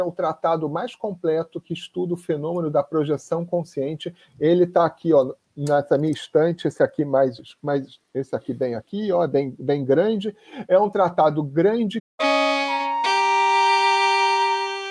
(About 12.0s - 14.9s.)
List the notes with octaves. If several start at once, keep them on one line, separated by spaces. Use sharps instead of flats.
C#4 D#5
A#5
G4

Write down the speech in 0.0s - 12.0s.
é o tratado mais completo que estuda o fenômeno da projeção consciente. Ele está aqui, ó, nessa minha estante, esse aqui mais, mais esse aqui bem aqui, ó, bem, bem grande. É um tratado grande